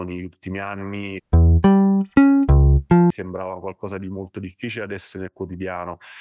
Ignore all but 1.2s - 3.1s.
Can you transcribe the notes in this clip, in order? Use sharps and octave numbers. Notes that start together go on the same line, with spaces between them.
E2
G3
C#4
C#2
F3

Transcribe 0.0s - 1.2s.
negli ultimi anni